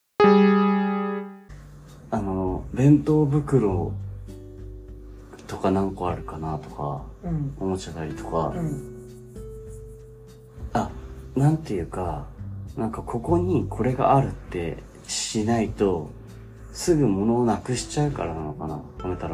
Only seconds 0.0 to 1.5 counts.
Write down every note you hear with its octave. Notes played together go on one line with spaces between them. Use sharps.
G3 G#4